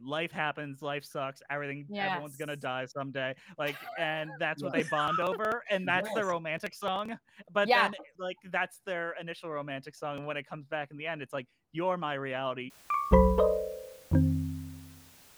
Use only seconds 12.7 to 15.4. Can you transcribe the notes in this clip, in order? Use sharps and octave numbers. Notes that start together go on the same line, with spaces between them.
C#6 D6
G1 C2 F#3 A4 C5 B5
A4 B4 C5 D5 D#5
F2 D#3 C4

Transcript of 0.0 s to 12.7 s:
Life happens. Life sucks. Everything. Everyone's gonna die someday." Like, and that's what they bond over, and that's their romantic song. But Yeah. then, like, that's their initial romantic song, and when it comes back in the end, it's like, "You're my reality.